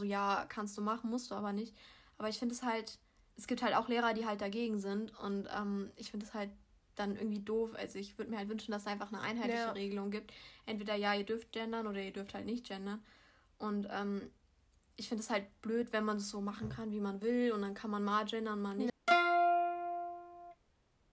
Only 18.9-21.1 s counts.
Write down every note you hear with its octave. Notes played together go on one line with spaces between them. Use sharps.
F4 F5